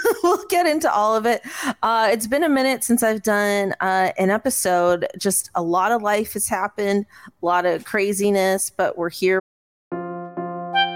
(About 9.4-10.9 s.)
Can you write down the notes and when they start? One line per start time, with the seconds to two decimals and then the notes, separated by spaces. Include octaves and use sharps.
9.92 F3 F4
10.37 F3 F4
10.74 G5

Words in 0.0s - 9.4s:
we'll get into all of it. Uh, it's been a minute since I've done uh, an episode. Just a lot of life has happened, a lot of craziness, but we're here.